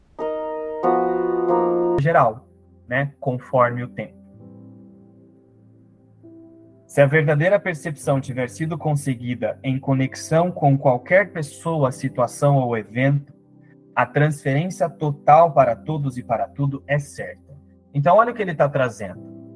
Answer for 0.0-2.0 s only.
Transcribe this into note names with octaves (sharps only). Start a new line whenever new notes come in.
D#4 A#4 D#5
F3 B3 F#4 B4
F3 A#3 D#4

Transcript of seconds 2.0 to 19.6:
geral né, conforme o tempo. Se a verdadeira percepção tiver sido conseguida em conexão com qualquer pessoa, situação ou evento, a transferência total para todos e para tudo é certa. Então, olha o que ele está trazendo.